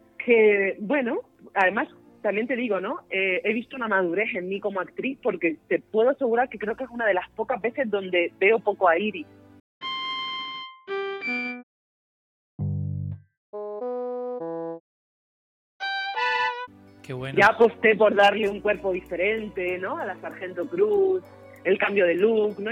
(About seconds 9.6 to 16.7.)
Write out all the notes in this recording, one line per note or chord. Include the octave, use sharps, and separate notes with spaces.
C6
G4
B3 D7
G2 D3
G#3
B3
E3
G5
B4 A5 B5